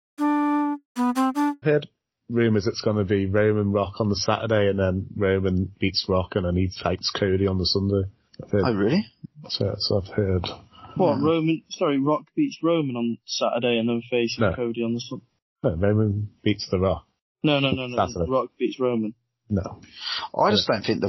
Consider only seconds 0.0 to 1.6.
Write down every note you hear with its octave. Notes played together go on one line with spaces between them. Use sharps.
D4
B3
C4
D4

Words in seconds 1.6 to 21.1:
heard rumors it's going to be Roman Rock on the Saturday and then Roman beats Rock and then he fights Cody on the Sunday. I've heard, oh really? so, so I've heard. What Roman? Sorry, Rock beats Roman on Saturday and then facing No. Cody on the Sunday. No, Roman beats the Rock. No, no, no, no. Saturday. Rock beats Roman. No. I just don't think the